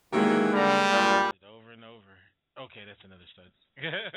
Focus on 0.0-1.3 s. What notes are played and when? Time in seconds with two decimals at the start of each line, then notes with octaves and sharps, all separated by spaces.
0.12 D#3 E3 F#3 G#3 A#3 G4
0.54 D3 G3 A#5
0.91 G2 A#2 F4